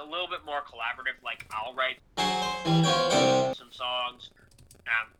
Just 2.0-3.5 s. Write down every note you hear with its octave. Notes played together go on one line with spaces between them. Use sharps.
F#3 G#4 C5 F#5
C5
E3 G3
F3 B3 C#5 G5
C2 C3 G3 D5 F#5 G5